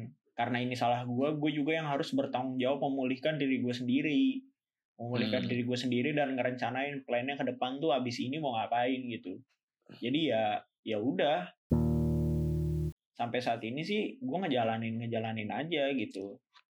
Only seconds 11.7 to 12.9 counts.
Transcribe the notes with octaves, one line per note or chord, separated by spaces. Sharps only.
D#2 A#2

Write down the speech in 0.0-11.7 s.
karena ini salah gue gue juga yang harus bertanggung jawab memulihkan diri gue sendiri. Memulihkan Hmm. diri gue sendiri dan ngerencanain plannya ke depan tuh abis ini mau ngapain gitu. Jadi ya ya udah